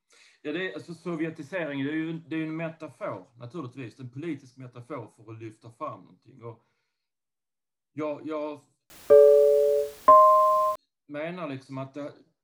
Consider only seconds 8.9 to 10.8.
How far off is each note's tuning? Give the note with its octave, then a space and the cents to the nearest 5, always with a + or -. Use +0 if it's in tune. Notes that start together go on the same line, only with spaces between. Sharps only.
A4 -35 D5 -35
D#5 +0 C6 +0